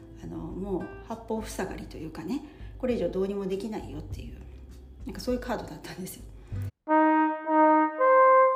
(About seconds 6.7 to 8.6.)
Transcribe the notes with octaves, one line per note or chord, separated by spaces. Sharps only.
D#4
D#4
C5